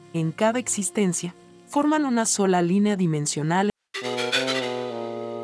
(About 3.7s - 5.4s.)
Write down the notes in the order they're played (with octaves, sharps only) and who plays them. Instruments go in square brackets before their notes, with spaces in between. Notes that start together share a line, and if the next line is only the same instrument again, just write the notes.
[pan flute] G4
[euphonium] B2 [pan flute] G#4
[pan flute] A#4
[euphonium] C3 [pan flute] B4
[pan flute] A4
G4
[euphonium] B2 [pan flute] G#4
[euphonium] A#2